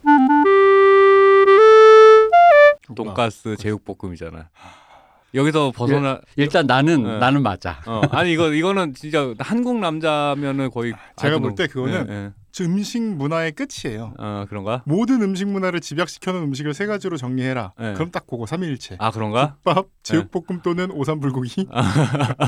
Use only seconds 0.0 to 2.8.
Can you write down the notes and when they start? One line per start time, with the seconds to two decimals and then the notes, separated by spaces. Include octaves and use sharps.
0.06 D4
0.18 C4
0.29 D4
0.45 G4
1.46 G4
1.58 A4
2.33 F5
2.52 D5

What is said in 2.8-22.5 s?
돈가스, 제육볶음이잖아. 여기서 벗어나 일단 나는 네. 나는 맞아. 어, 아니 이거 이거는 진짜 한국 남자면은 거의 제가 볼 때 그거는 예, 예. 저 음식 문화의 끝이에요. 어 그런가? 모든 음식 문화를 집약시켜 놓은 음식을 세 가지로 정리해라. 네. 그럼 딱 그거 삼위일체. 아 그런가? 밥, 제육볶음 또는 오삼불고기.